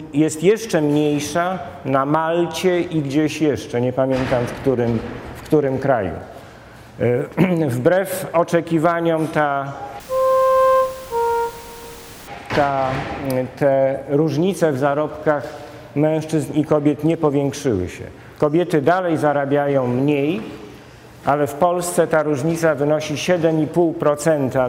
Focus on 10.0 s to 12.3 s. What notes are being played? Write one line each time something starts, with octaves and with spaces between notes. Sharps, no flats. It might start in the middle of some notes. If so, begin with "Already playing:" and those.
C5
A#4